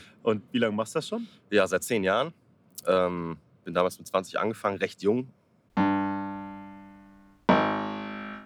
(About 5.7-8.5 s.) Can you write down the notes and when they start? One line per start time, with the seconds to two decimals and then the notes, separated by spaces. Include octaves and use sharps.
5.77 G2
7.49 G#1